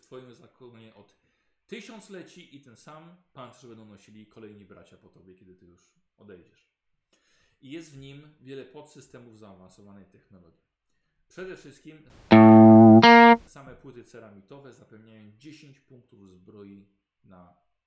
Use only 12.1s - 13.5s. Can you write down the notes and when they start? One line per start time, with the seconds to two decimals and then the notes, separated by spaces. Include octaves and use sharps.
12.32 A2
13.03 A#3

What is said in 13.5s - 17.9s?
same płyty ceramitowe zapewniają 10 punktów zbroi na